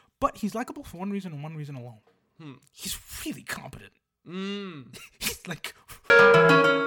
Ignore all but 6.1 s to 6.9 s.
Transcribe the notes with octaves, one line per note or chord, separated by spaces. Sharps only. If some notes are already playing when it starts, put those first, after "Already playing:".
Already playing: A#4 C#5
G3
E3
C#4
C#4